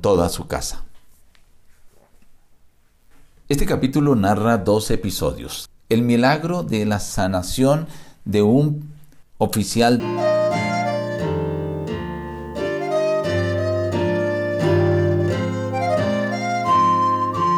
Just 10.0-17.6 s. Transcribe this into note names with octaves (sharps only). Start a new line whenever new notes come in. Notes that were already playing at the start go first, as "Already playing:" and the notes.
Already playing: A#2 F3 G#3 D4 F4
F5
D#5
A#2 F3 G#3 D4 F5
D5
F2 D#3 G3 D4
D2 D3 F3 A#3
D3 G3 D4 F4 D5
F5
D#5
G2 F3 C4 F4 D5
D#5
G#2 F3 A#3 D4 F4 D5
G2 D#3 G3 D4 F4
D5
G#2 F3 C4 C5
G5
F5
D#5
A#2 G#3 C4 D5
F5
G#2 F3 C4 D#4 C6
D3 F3 C6 D6